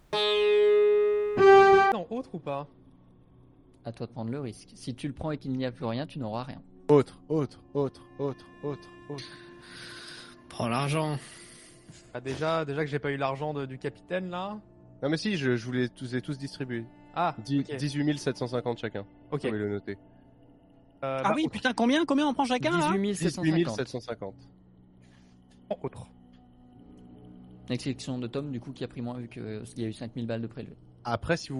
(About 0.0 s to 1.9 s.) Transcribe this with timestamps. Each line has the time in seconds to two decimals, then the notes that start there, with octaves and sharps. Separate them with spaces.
0.13 G#3
1.40 G4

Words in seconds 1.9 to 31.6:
dans autre ou pas? À toi de prendre le risque. Si tu le prends et qu'il n'y a plus rien, tu n'auras rien. Autre, autre, autre, autre, autre, autre. Prends l'argent. ah, déjà, déjà que j'ai pas eu l'argent du capitaine là? Non mais si, je, je vous les tous, ai tous distribués. Ah, Dix- ok. 18 750 chacun. ok. Vous pouvez le noter. Euh, Ah bah, oui, putain, combien, combien on prend chacun là? 18 18 750. 750. autre, autre. L'exception de Tom, du coup, qui a pris moins vu qu'il y a eu 5000 balles de prélevé. Après, si vous